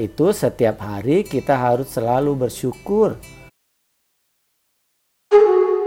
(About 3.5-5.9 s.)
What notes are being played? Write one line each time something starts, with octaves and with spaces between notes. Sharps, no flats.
G#4
A4
F#4